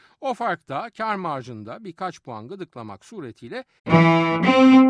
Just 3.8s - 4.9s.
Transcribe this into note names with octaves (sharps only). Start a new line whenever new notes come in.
E3
C4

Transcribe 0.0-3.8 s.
O fark da kar marjında birkaç puan gıdıklamak suretiyle